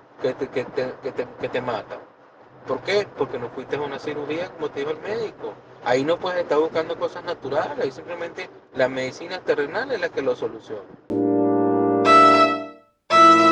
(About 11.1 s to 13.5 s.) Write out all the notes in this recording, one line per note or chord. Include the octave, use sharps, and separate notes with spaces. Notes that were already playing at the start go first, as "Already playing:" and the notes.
Already playing: A2 G3 A#3 D4
E5
A#2 F3 A3 C#4 E4 E5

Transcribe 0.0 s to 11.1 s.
que te, que te, que te, que te mata. ¿Por qué? Porque no fuiste a una cirugía como te dijo el médico. Ahí no puedes estar buscando cosas naturales. Ahí simplemente la medicina terrenal es la que lo soluciona.